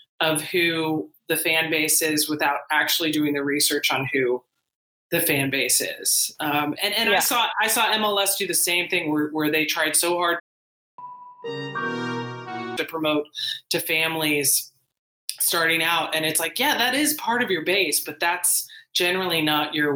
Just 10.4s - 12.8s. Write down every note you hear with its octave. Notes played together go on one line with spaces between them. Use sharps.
B5
C#3 G3 A#4 A#5
B2 E3 A#4 C#6 D6 G6
A#2 E4 F#4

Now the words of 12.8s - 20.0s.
to promote to families starting out. And it's like, yeah, that is part of your base, but that's generally not your